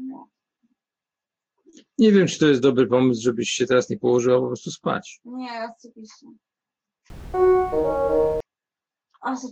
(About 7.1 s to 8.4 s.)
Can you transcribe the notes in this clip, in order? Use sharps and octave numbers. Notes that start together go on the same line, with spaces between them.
F#4
D#3
C#4
D#3